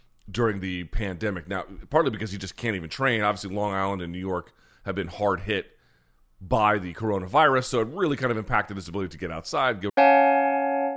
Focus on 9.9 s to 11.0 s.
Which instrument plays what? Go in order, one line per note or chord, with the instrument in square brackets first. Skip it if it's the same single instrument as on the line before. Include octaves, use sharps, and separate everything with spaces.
[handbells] C#4 C#5 F5 F#5 G#5 A5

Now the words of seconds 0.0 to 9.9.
during the pandemic. Now, partly because he just can't even train. Obviously, Long Island and New York have been hard hit by the coronavirus, so it really kind of impacted his ability to get outside, go